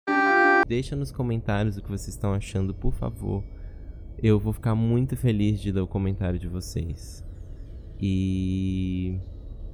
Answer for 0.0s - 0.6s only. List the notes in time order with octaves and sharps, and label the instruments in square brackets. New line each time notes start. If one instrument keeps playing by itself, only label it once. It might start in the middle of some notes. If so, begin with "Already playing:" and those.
[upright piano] D4 [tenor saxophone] G4
[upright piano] F4
D4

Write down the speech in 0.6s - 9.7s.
Deixa nos comentários o que vocês estão achando, por favor. Eu vou ficar muito feliz de ler o comentário de vocês. E.